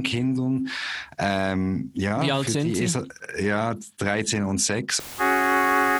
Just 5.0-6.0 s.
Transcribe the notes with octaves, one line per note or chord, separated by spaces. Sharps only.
C#4 F#4 G#4